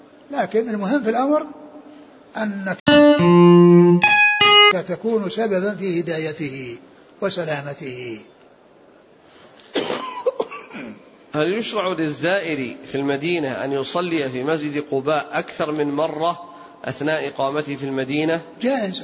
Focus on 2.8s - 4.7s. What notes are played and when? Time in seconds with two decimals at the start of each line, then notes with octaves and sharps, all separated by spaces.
2.88 D4
3.19 F3
4.04 G#5
4.41 G#4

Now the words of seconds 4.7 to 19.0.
تكون سببا في هدايته وسلامته. هل يشرع للزائر في المدينة أن يصلي في مسجد قباء أكثر من مرة أثناء إقامته في المدينة؟ جائز.